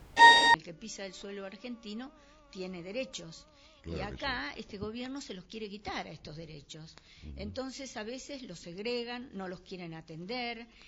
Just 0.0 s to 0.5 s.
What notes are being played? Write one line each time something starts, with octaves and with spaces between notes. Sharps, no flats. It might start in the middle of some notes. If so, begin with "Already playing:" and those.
A#5